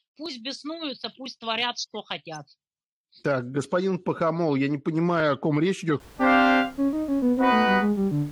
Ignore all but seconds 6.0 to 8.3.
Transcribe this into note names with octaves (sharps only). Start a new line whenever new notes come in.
C4 D4 G4 C5 F5
C#4
D#4
C#4
B3
B3 C4 D#4 F#4 B4
A3
G3
G#3
G3
D3